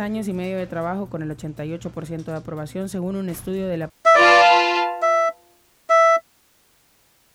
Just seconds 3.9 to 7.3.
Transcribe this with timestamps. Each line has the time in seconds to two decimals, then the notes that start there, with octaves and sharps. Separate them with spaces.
4.06 E5
4.15 F4 B4 D5 F5 A5
5.02 E5
5.90 E5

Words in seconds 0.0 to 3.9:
años y medio de trabajo con el 88% de aprobación según un estudio de la